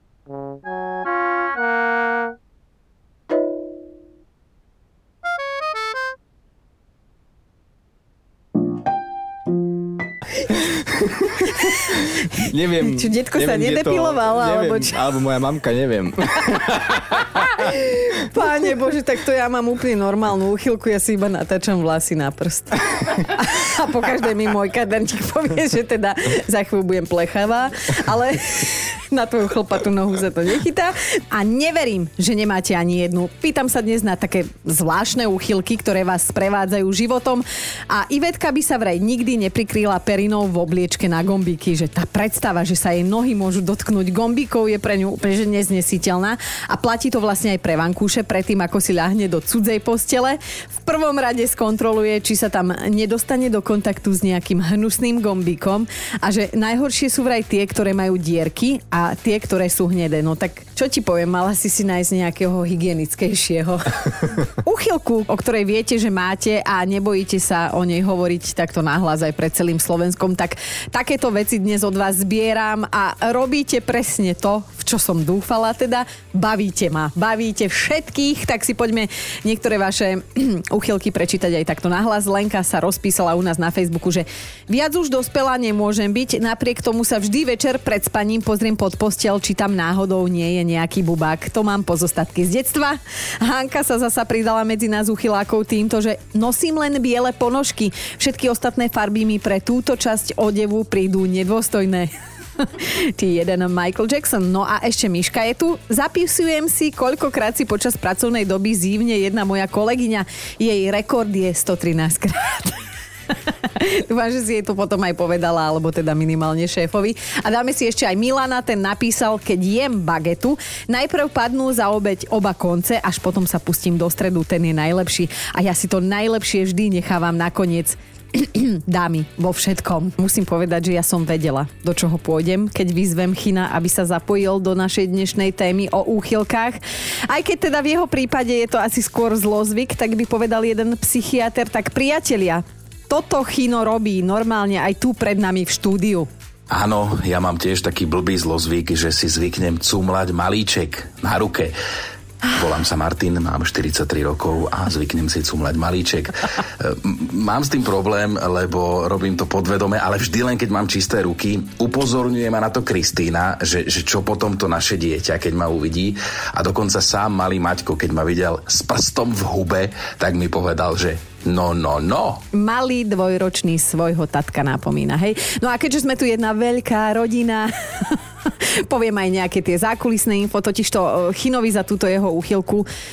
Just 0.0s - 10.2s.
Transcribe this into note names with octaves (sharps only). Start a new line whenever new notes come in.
C#3
F#3 G#5
C#4 F4
A#3 F#5
D#4 F4 B4 C#5 D#5 E5
F5
C#5
D#5
A4
C5
A#1
G5
F3
B6